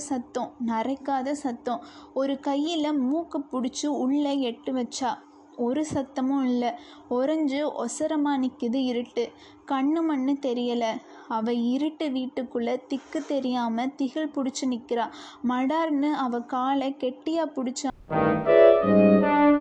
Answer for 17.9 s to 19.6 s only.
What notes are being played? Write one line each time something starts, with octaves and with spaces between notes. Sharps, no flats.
A1 G2 D#3
F4 G#4 B4 C#5 D5 E5
G#2 G3 C#4 C5 D#5
D4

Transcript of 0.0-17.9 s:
சத்தம் நரைக்காத சத்தம். ஒரு கையில் மூக்கு பிடிச்சி உள்ளே எட்டு வச்சா ஒரு சத்தமும் இல்லை. ஒறைஞ்சு ஒசரமாக நிற்குது இருட்டு. கண்ணு மண்ணு தெரியலை. அவள் இருட்டு வீட்டுக்குள்ளே திக்கு தெரியாமல் திகில் பிடிச்சி நிற்கிறா மடார்னு அவள் காலை கெட்டியாக பிடிச்சி